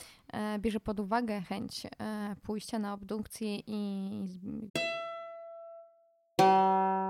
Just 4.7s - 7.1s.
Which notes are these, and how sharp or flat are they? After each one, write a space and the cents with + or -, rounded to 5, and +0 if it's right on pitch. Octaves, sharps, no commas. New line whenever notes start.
E5 +25
G3 -45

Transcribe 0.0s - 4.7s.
e, bierze pod uwagę chęć e, pójścia na obdukcję i